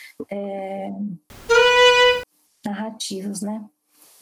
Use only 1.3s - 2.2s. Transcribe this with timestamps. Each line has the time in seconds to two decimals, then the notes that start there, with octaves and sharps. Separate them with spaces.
1.49 A#4
1.55 B4